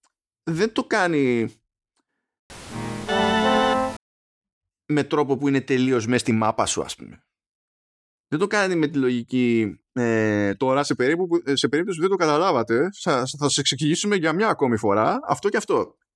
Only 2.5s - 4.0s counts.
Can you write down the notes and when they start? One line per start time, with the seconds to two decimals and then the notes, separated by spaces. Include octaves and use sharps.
2.70 A#2 D#3 G#3
3.09 F#2 G3 A3 A4 E5 F#5 A5 B5
3.44 C4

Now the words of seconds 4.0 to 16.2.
με τρόπο που είναι τελείως μέσα στη μάπα σου ας πούμε. Δεν το κάνει με τη λογική ε, τώρα σε, περίπου, σε περίπτωση που δεν το καταλάβατε θα, θα σας εξηγήσουμε για μια ακόμη φορά αυτό και αυτό.